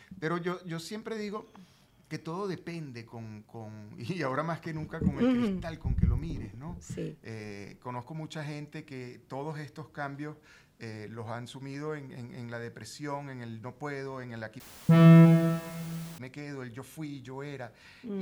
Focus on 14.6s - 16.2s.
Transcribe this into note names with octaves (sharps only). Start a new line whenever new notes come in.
E3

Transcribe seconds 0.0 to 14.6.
Pero yo, yo siempre digo que todo depende con, con, y ahora más que nunca con el cristal con que lo mires, ¿no? Sí. Eh, conozco mucha gente que todos estos cambios eh, los han sumido en, en, la depresión, en el no puedo, en el aquí